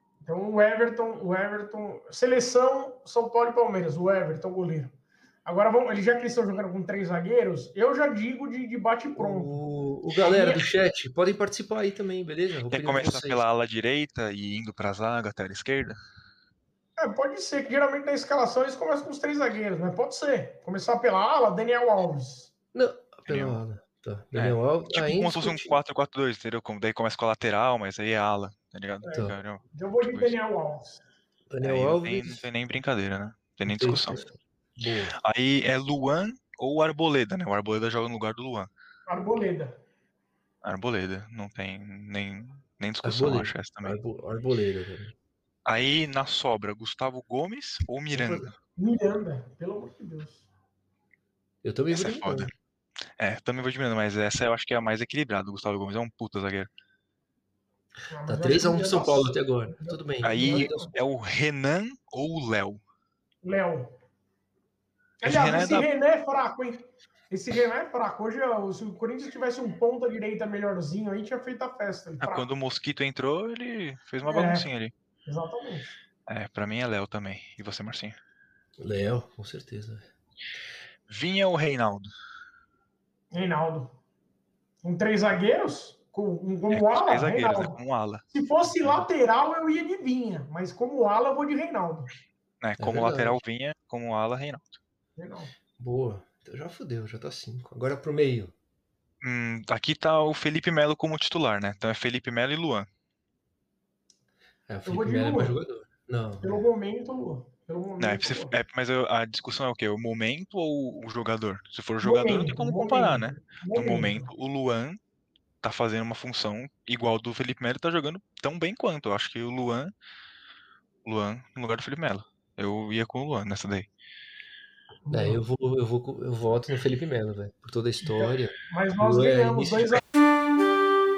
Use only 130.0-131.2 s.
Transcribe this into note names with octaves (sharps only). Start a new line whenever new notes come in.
D4
G4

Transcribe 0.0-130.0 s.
então o Everton, o Everton, seleção São Paulo e Palmeiras, o Everton goleiro. Agora vamos, eles já que eles estão jogando com três zagueiros, eu já digo de, de bate pronto. O, o galera do chat, podem participar aí também, beleza? Vou Quer começar vocês. pela ala direita e indo pra zaga até a esquerda? É, pode ser que geralmente na escalação eles começam com os três zagueiros, mas pode ser. Começar pela ala, Daniel Alves. Não, pela ala. Tá. Daniel Alves. Tipo como se fosse um indiscutível. 4-4-2, entendeu? Como daí começa com a lateral, mas aí é ala, tá ligado? Tá. Então eu vou de Tipo isso. Daniel Alves. Daniel aí não Alves. tem, não tem nem brincadeira, né? Não tem nem discussão. Boa. Aí é Luan ou Arboleda, né? O Arboleda joga no lugar do Luan. Arboleda. Arboleda, não tem nem, nem discussão, Arboleda. acho essa também. Arbo- Arboleda. também. Aí na sobra, Gustavo Gomes ou Miranda? Miranda, pelo amor de Deus. Eu também Essa vou é de foda. É, também vou de Miranda, mas essa eu acho que é a mais equilibrada. O Gustavo Gomes é um puta zagueiro. Tá eu 3x1 acho pro que São Paulo até agora. Tudo bem. Aí é o Renan ou o Léo? Léo. Esse Aliás, Renan é esse da- Renan é fraco, hein? Esse Renan é fraco. Hoje, se o Corinthians tivesse um ponta direita melhorzinho aí, tinha feito a festa. Ah, quando o Mosquito entrou, ele fez uma É. baguncinha ali. Exatamente. É, pra mim é Léo também. E você, Marcinho? Léo, com certeza. Vinha ou Reinaldo? Reinaldo. Com três zagueiros? Com, um, como É, ala, três zagueiros, né? Ala. Se fosse lateral, eu ia de Vinha. Mas como ala, eu vou de Reinaldo. Né? Como verdade. lateral vinha, como ala, Reinaldo. Reinaldo. Boa. Então já fudeu, já tá 5. Agora pro meio. Hum, aqui tá o Felipe Melo como titular, né? Então é Felipe Melo e Luan. É, o vou Felipe de Melo é Luan. jogador. Não. Pelo momento. Pelo momento. Se- é, mas eu- a discussão é o quê? O momento ou o jogador? Se for o jogador, não tem como comparar, né? No momento, o Luan tá fazendo uma função igual do Felipe Melo e tá jogando tão bem quanto. Eu acho que o Luan. Luan no lugar do Felipe Melo. Eu ia com o Luan nessa daí. É, eu vou, eu vou, eu voto no Felipe Melo, velho. Por toda a história. Mas nós Luan é ganhamos início de 2x1.